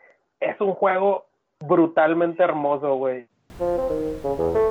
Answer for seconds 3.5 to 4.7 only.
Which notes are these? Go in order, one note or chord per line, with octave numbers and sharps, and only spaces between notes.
F3
C4
D#3
C#3
E2
A3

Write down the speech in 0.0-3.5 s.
es un juego brutalmente hermoso, güey.